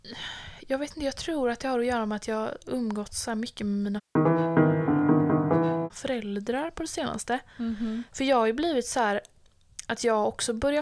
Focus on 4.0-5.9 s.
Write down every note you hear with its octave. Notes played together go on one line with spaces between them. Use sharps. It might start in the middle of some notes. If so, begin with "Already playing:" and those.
D#3
E3
D#3
D3
D#3
D#3
E3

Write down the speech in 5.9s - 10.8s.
föräldrar på det senaste. För jag har ju blivit så här att jag också börjar